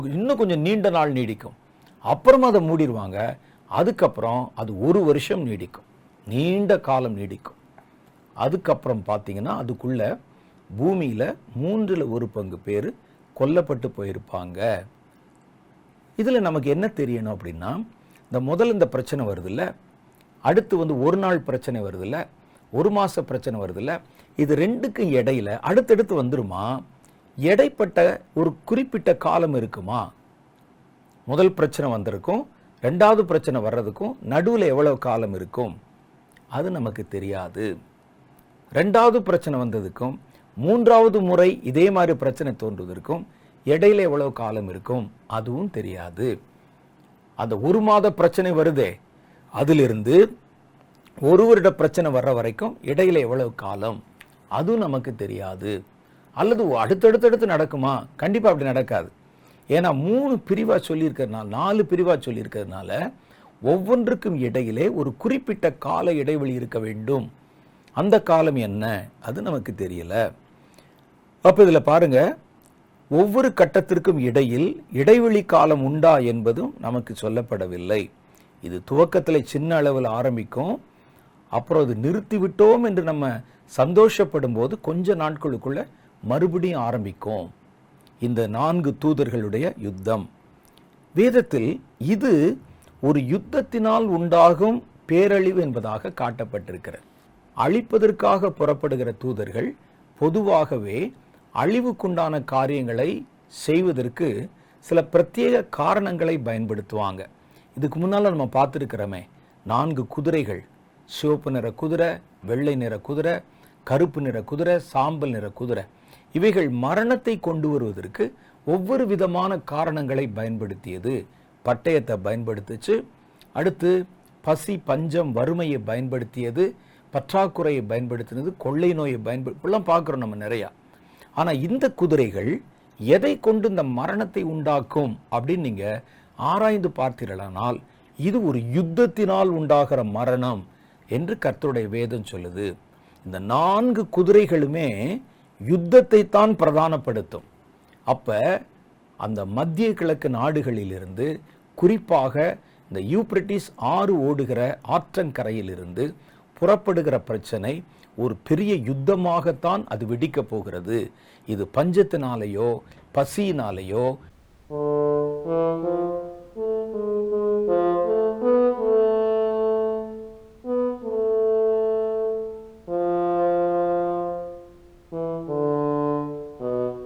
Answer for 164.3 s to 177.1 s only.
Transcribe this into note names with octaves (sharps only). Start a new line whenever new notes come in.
D3
E3
F3
A3
G#3
G#3
F3
A3
B3
A3
B3
A3
F3
E3
D3
B2